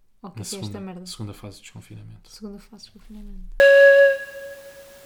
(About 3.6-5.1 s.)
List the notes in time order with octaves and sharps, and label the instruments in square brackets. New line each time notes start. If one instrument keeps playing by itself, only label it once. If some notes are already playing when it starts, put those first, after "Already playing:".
Already playing: [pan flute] C#5